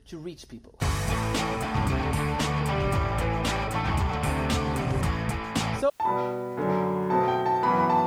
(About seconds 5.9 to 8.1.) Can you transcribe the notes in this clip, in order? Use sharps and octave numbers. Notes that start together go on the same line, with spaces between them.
A5
B2 G3 B3 B5
F#2 D3 F#3
B2 A3 C4 A5
G5
A5
F#2 E3 B3 B5
B5
A5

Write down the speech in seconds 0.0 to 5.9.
to reach people. So